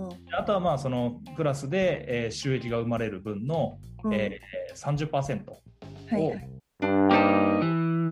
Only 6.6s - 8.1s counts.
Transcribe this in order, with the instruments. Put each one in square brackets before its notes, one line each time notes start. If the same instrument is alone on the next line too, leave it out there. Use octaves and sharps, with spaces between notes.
[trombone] G2 [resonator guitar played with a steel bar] D4
[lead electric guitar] A#3 D#4 [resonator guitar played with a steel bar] G4 C5 A5
[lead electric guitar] E3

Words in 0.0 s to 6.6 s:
あとはまあそのクラスで、えー収益が生まれる分の、うん。えー、30%